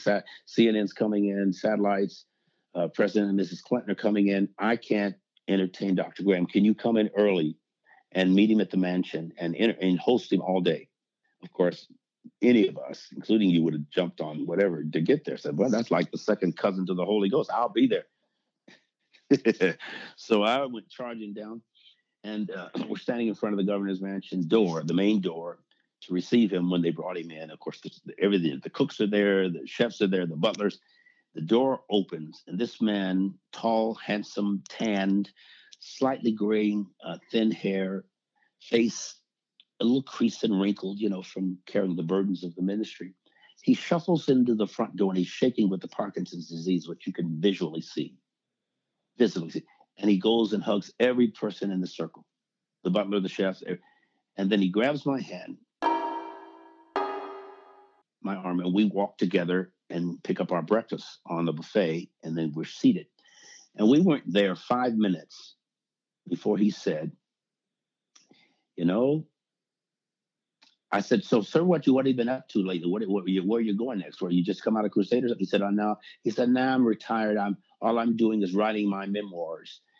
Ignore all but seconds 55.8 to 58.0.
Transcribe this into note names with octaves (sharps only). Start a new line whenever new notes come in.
E4 G4 A#5
G4 G#4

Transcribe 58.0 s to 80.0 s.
my arm, and we walk together and pick up our breakfast on the buffet, and then we're seated. And we weren't there five minutes before he said, You know, I said, So, sir, what you what have you been up to lately? What, what where are you going next? Where you just come out of Crusaders? He said, Oh, now. He said, Now I'm retired. I'm all I'm doing is writing my memoirs.